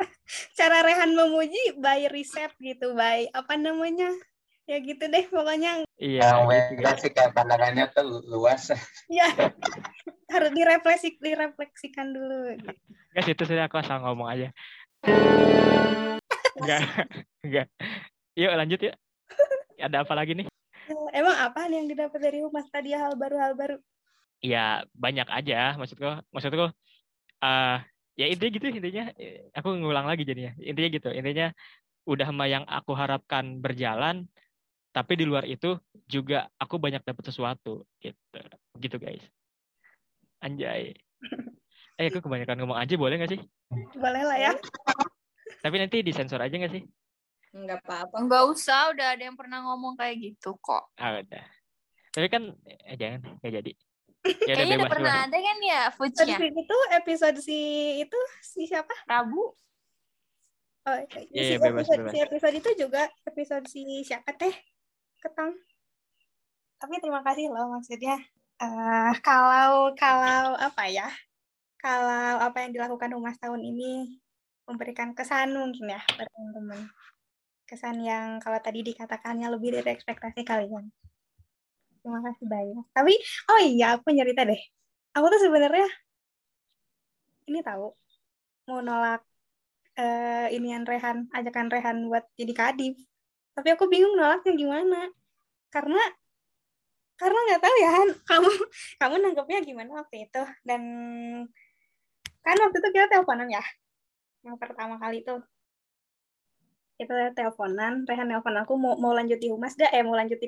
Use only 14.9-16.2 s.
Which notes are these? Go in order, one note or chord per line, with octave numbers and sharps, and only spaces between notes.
D#1 G#3 A3 D4 F#6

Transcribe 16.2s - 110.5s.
Enggak enggak yuk lanjut ya ada apa lagi nih? Emang apa nih yang didapat dari humas tadi hal baru hal baru? Ya banyak aja maksudku maksudku uh, ya intinya gitu intinya aku ngulang lagi jadinya intinya gitu intinya udah sama yang aku harapkan berjalan tapi di luar itu juga aku banyak dapat sesuatu gitu gitu guys anjay eh aku kebanyakan ngomong aja boleh gak sih boleh lah ya tapi nanti disensor aja gak sih Enggak apa-apa. Enggak usah, udah ada yang pernah ngomong kayak gitu kok. Ah, udah. Tapi kan eh, jangan, nggak jadi. Ya Kayaknya udah pernah ada kan ya, Fuji ya? Itu episode si itu si siapa? Rabu. Oh, iya, yeah, bebas, episode, bebas. Si episode itu juga episode si siapa teh? ketang tapi terima kasih loh maksudnya uh, kalau kalau apa ya kalau apa yang dilakukan humas tahun ini memberikan kesan mungkin ya teman-teman kesan yang kalau tadi dikatakannya lebih dari ekspektasi kalian terima kasih banyak. Tapi oh iya aku nyerita deh. Aku tuh sebenarnya ini tahu mau nolak uh, inian Rehan ajakan Rehan buat jadi kadif tapi aku bingung nolaknya gimana. Karena karena nggak tahu ya kamu kamu nanggapnya gimana waktu itu? Dan kan waktu itu kita teleponan ya yang pertama kali itu kita teleponan Rehan telepon aku mau mau lanjut di humas gak eh mau lanjut di